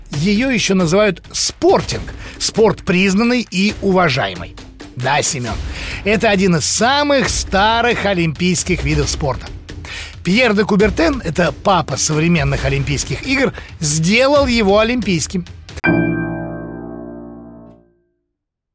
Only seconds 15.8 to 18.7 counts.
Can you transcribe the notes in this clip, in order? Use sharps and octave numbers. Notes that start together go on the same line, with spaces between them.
A#1 E3 G6 D7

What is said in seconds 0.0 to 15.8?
Ее еще называют спортинг. Спорт признанный и уважаемый. Да, Семен, это один из самых старых олимпийских видов спорта. Пьер де Кубертен, это папа современных Олимпийских игр, сделал его олимпийским.